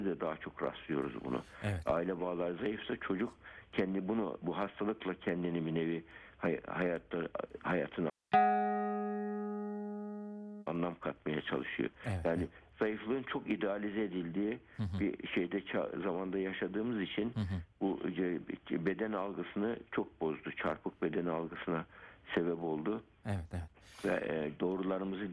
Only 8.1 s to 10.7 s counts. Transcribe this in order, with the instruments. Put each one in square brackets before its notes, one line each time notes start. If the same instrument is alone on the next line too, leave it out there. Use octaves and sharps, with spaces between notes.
[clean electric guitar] G#3 [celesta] F#5